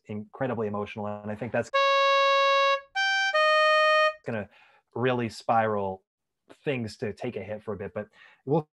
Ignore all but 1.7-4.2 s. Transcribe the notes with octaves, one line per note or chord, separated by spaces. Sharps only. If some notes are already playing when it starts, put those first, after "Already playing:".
C#5
G5
D#5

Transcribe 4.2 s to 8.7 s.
going to really spiral things to take a hit for a bit but we'll